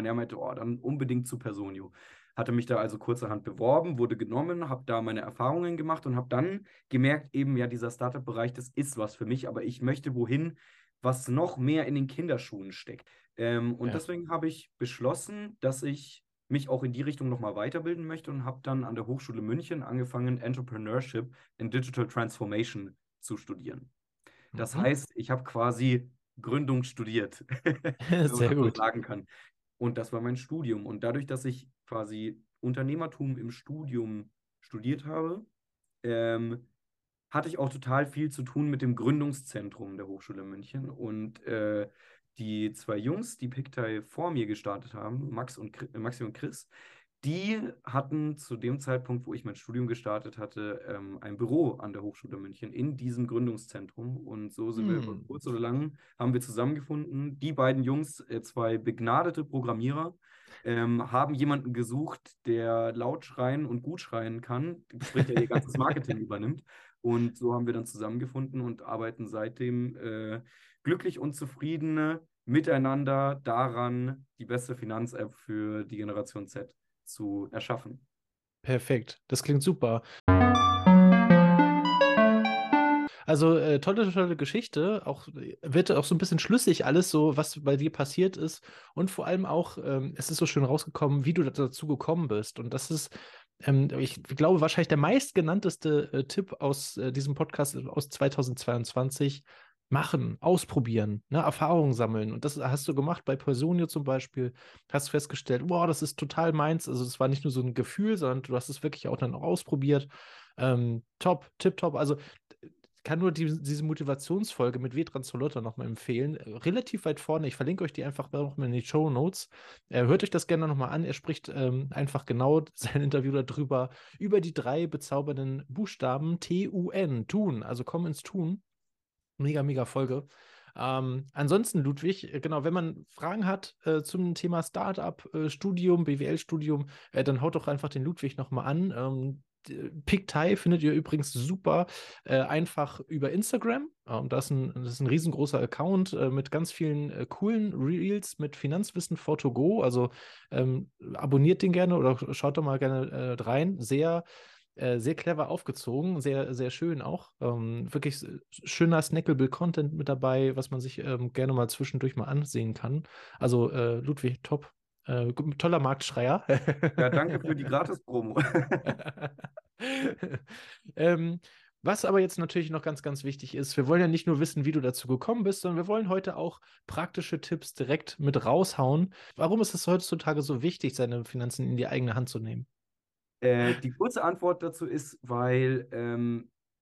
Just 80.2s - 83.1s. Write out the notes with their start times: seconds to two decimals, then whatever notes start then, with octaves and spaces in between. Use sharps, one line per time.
80.28 F#2
80.41 B3
80.55 D6
80.86 F#3
81.12 A#3
81.30 F3
81.59 D4
81.85 B5
82.01 C#5
82.17 A3
82.45 G5
82.73 D4